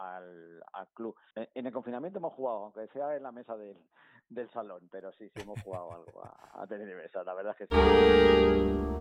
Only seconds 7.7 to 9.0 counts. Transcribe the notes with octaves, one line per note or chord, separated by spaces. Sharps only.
C#2 G2 F#3 A3 A#3 G4 G#4 A#4